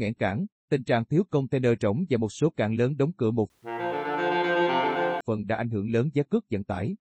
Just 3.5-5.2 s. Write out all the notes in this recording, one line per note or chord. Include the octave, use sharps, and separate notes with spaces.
A#2
F3
D3
D3
F3
F3
F3
F3
C3
D3
F3